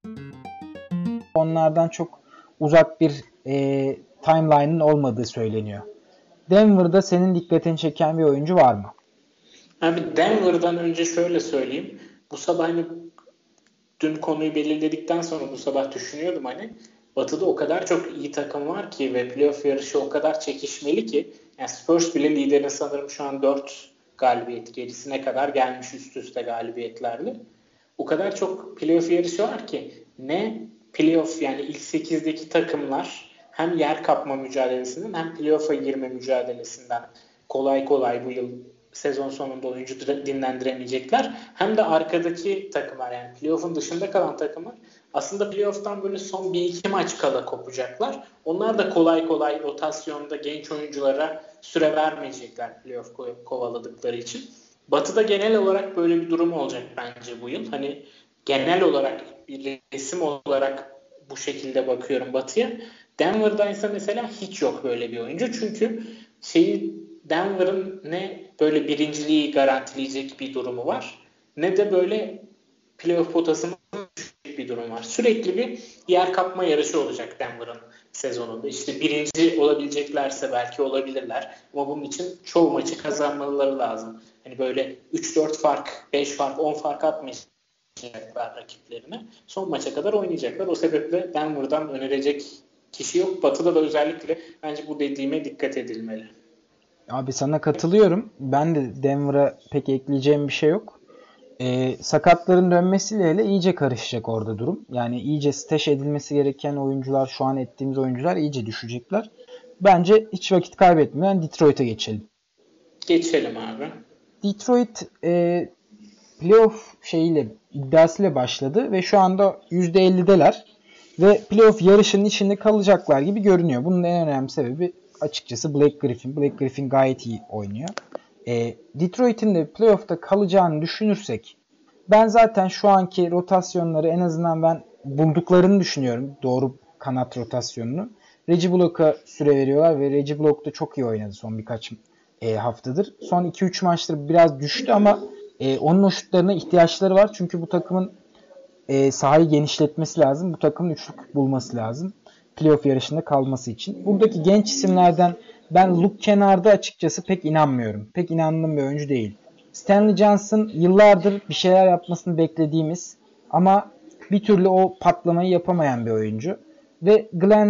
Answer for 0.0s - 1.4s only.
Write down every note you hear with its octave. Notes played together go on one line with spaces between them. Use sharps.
A3
C#3
C3
G5
D#4
C#5
F3
A#3
A5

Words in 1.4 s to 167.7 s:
onlardan çok uzak bir e, timeline'ın olmadığı söyleniyor. Denver'da senin dikkatini çeken bir oyuncu var mı? Abi Denver'dan önce şöyle söyleyeyim. Bu sabah hani dün konuyu belirledikten sonra bu sabah düşünüyordum hani Batı'da o kadar çok iyi takım var ki ve playoff yarışı o kadar çekişmeli ki yani Spurs bile liderin sanırım şu an 4 galibiyet gerisine kadar gelmiş üst üste galibiyetlerle. O kadar çok playoff yarışı var ki ne playoff yani ilk 8'deki takımlar hem yer kapma mücadelesinden hem playoff'a girme mücadelesinden kolay kolay bu yıl sezon sonunda oyuncu dinlendiremeyecekler. Hem de arkadaki takımlar yani playoff'un dışında kalan takımlar aslında playoff'tan böyle son bir iki maç kala kopacaklar. Onlar da kolay kolay rotasyonda genç oyunculara süre vermeyecekler playoff kovaladıkları için. Batı'da genel olarak böyle bir durum olacak bence bu yıl. Hani genel olarak bir resim olarak bu şekilde bakıyorum Batı'ya. Denver'da ise mesela hiç yok böyle bir oyuncu. Çünkü şeyi Denver'ın ne böyle birinciliği garantileyecek bir durumu var ne de böyle playoff potasını bir durum var. Sürekli bir yer kapma yarışı olacak Denver'ın sezonunda. İşte birinci olabileceklerse belki olabilirler. Ama bunun için çoğu maçı kazanmaları lazım. Hani böyle 3-4 fark, 5 fark, 10 fark atmayacaklar rakiplerine. Son maça kadar oynayacaklar. O sebeple Denver'dan önerecek kişi yok. Batı'da da özellikle bence bu dediğime dikkat edilmeli. Abi sana katılıyorum. Ben de Denver'a pek ekleyeceğim bir şey yok. Ee, sakatların dönmesiyle hele iyice karışacak orada durum. Yani iyice stash edilmesi gereken oyuncular, şu an ettiğimiz oyuncular iyice düşecekler. Bence hiç vakit kaybetmeden Detroit'e geçelim. Geçelim abi. Detroit e, playoff şeyiyle iddiasıyla başladı ve şu anda %50'deler ve playoff yarışının içinde kalacaklar gibi görünüyor. Bunun en önemli sebebi açıkçası Blake Griffin. Blake Griffin gayet iyi oynuyor. E, Detroit'in de playoff'ta kalacağını düşünürsek ben zaten şu anki rotasyonları en azından ben bulduklarını düşünüyorum. Doğru kanat rotasyonunu. Reggie Block'a süre veriyorlar ve Reggie Block da çok iyi oynadı son birkaç e, haftadır. Son 2-3 maçtır biraz düştü ama e, onun o şutlarına ihtiyaçları var. Çünkü bu takımın e, sahayı genişletmesi lazım. Bu takımın üçlük bulması lazım. Playoff yarışında kalması için. Buradaki genç isimlerden ben Luke kenarda açıkçası pek inanmıyorum. Pek inandığım bir oyuncu değil. Stanley Johnson yıllardır bir şeyler yapmasını beklediğimiz ama bir türlü o patlamayı yapamayan bir oyuncu. Ve Glenn